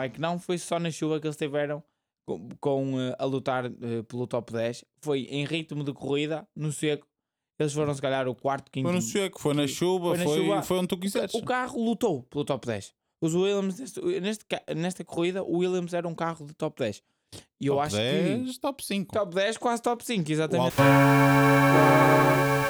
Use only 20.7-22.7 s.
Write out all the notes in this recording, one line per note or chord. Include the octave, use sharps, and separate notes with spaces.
C#3 A4 C#5 G5
B2 D#3